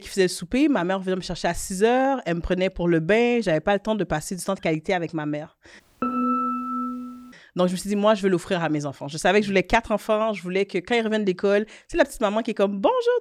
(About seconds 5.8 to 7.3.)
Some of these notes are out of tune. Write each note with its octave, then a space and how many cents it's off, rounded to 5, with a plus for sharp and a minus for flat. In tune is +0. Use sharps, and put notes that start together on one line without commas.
B3 +10 E6 +0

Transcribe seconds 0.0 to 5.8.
qui faisait le souper. Ma mère venait me chercher à 6 heures, elle me prenait pour le bain, j'avais pas le temps de passer du temps de qualité avec ma mère.